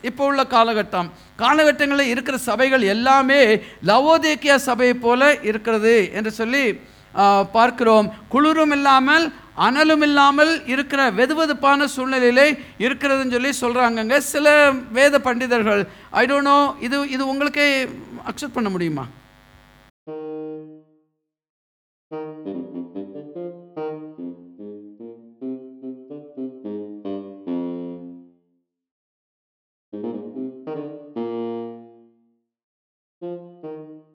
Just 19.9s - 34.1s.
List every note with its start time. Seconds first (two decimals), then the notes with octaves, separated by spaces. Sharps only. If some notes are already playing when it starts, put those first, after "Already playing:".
20.07 D#3
22.12 D#3
22.45 G2
22.54 F2
22.74 F2
22.95 G2
23.14 D3
23.35 F3
23.77 D#3
24.17 F2
24.58 G#2
24.99 A#2
25.41 C3
25.82 C3
26.10 D3
26.37 C3
26.64 G#2
27.05 G2
27.46 F2
29.93 G#2
30.03 A#2
30.13 G#2
30.34 C3
30.67 D#3
30.75 D3
31.16 A#2
33.22 F3
33.63 D#3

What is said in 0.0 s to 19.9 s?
இப்போ உள்ள காலகட்டம். காலகட்டங்களில் இருக்கிற சபைகள் எல்லாமே லவோதேக்கியா சபையை போல இருக்கிறது என்று சொல்லி பார்க்கிறோம். குளிரும் இல்லாமல் அனலும் இல்லாமல் இருக்கிற வெதுவெதுப்பான சூழ்நிலையிலே இருக்கிறதுன்னு சொல்லி சொல்கிறாங்கங்க சில வேத பண்டிதர்கள் ஐ டோன்ட் நோ இது இது உங்களுக்கே அக்செப்ட் பண்ண முடியுமா?